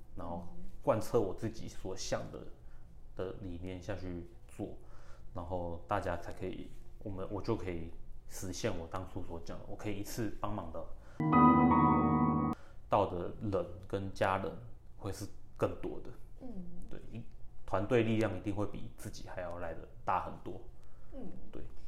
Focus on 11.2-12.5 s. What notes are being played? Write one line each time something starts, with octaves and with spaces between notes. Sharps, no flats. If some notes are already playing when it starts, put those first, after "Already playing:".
Already playing: D#3 A#3 B5
E2 B5 D#6
E2
B5
D#3 A#5 C#6
A#3
E2